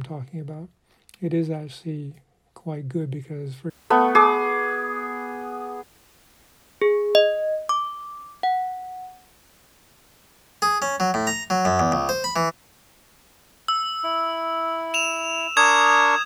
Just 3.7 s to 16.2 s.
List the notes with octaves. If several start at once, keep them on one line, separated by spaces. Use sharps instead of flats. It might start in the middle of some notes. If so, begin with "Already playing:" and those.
A3 B3
G#4 D6
G#4
D#5
D6
F#5
G#4
C#4
F#3
A2
A#5
F#3
F#2
E2
C#2
C5
B5
E3
E6
E4
E7 F7
D4 A#4 C#6 D#6 G#6 E7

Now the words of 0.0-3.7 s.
talking about. It is actually quite good because, for